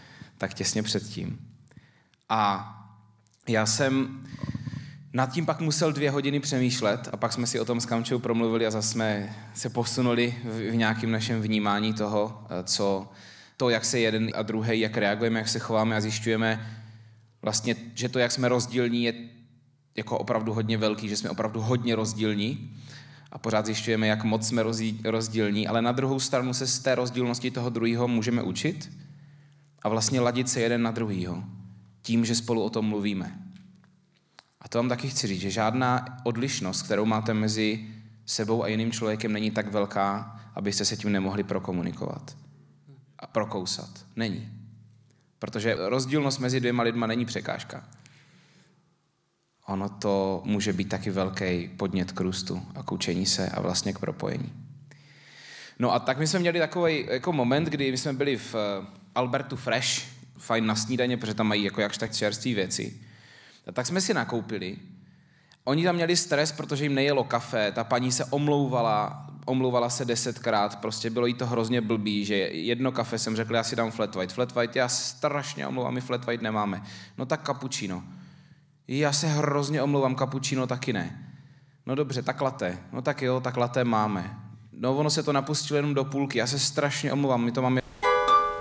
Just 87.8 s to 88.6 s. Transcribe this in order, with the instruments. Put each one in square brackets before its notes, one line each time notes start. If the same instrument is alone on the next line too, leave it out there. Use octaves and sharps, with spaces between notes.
[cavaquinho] G#4 B4 D5 B5
D6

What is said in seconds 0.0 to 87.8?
tak těsně předtím. A já jsem nad tím pak musel dvě hodiny přemýšlet a pak jsme si o tom s Kamčou promluvili a zase jsme se posunuli v, v nějakém našem vnímání toho, eh, co to, jak se jeden a druhý, jak reagujeme, jak se chováme a zjišťujeme vlastně, že to, jak jsme rozdílní, je jako opravdu hodně velký, že jsme opravdu hodně rozdílní a pořád zjišťujeme, jak moc jsme rozdílní, ale na druhou stranu se z té rozdílnosti toho druhého můžeme učit a vlastně ladit se jeden na druhýho tím, že spolu o tom mluvíme. A to vám taky chci říct, že žádná odlišnost, kterou máte mezi sebou a jiným člověkem, není tak velká, abyste se tím nemohli prokomunikovat a prokousat. Není. Protože rozdílnost mezi dvěma lidma není překážka. Ono to může být taky velký podnět k růstu a k učení se a vlastně k propojení. No a tak my jsme měli takový jako moment, kdy my jsme byli v eh, Albertu Fresh, fajn na snídaně, protože tam mají jako jakž tak čerstvé věci. A tak jsme si nakoupili. Oni tam měli stres, protože jim nejelo kafe, ta paní se omlouvala, omlouvala se desetkrát, prostě bylo jí to hrozně blbý, že jedno kafe jsem řekl, já si dám flat white. Flat white, já strašně omlouvám, my flat white nemáme. No tak cappuccino. Já se hrozně omlouvám, cappuccino taky ne. No dobře, tak latte. No tak jo, tak latte máme. No ono se to napustilo jenom do půlky, já se strašně omlouvám, my to máme